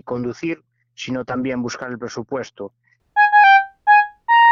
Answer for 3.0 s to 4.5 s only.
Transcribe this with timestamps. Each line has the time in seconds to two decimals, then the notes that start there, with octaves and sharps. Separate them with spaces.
3.16 G#5
3.32 G#5
3.44 G5
3.87 G#5
4.28 A#5